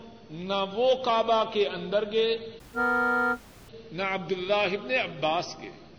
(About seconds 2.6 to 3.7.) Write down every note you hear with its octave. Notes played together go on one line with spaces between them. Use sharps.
B3 A#4